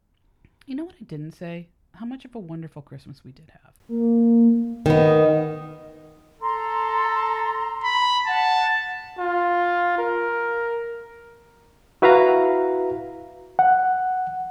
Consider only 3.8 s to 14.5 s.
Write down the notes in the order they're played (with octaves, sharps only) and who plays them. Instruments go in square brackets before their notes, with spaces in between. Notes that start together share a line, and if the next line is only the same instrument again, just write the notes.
[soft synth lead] A#3
[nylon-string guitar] D#3 B3 [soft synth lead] D#5
[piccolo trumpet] A4 [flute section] A#5 C6
[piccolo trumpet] B5
[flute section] F#5 [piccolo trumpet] A5
[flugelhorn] F4
A#4
[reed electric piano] E4 F#4 B4 E5 F5 A#5
F#5